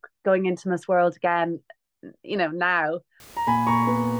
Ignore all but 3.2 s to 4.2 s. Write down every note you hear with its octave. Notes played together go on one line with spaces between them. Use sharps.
A#5
A#2 G#5 B5
A#2 A#5 C#6
B3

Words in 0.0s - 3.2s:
going into Miss World again, you know, now